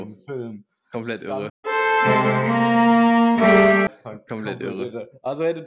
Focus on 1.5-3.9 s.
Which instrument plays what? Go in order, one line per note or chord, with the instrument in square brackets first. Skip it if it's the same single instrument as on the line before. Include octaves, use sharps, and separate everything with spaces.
[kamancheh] A4 C5
[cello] C3 G#3
[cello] A#3 [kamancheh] A#5
[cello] G3 G4 [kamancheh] A3 G#4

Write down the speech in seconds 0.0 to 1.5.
für ein Film? Komplett irre.